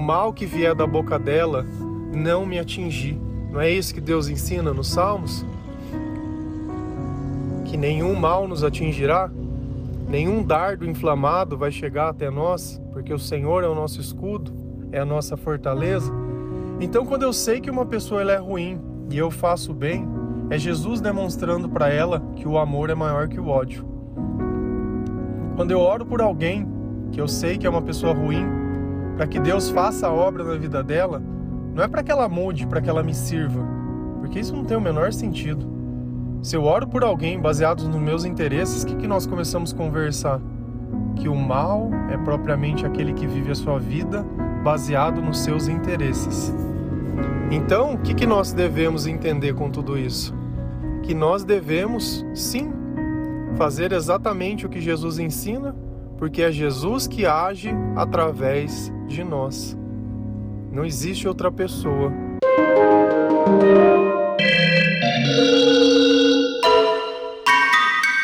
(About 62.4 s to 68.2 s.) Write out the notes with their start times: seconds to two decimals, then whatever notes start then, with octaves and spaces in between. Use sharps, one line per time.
62.42 C5
62.58 D#4
62.76 G#4
62.91 D#4
63.11 A#4
63.30 D#4
63.46 G3
63.61 D#5
63.75 F4
64.39 E3 G3 C5
65.02 C#3 A#3 D5 F5
65.25 C#4 A#4 B4
66.63 A4 B4 E5 B5
67.46 B5 C#6 G6 A#6 C#7
67.73 D#6 A#6 B6
68.03 G6 C#7